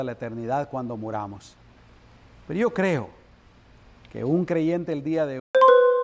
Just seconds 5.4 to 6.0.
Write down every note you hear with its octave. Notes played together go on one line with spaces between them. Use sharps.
C5
C6
B4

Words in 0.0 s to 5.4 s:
la eternidad cuando muramos. Pero yo creo que un creyente el día de